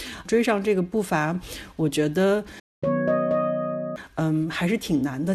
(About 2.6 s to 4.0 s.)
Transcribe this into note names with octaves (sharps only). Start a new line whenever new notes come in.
D#3 F#3 B3 C#5
D#5
D#5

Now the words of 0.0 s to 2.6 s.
追上这个步伐，我觉得，